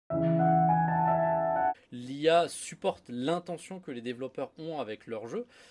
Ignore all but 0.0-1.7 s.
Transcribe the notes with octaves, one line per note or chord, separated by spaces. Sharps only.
E2 C#3 E3 E5
F#5
G#5
A5
E5
F#5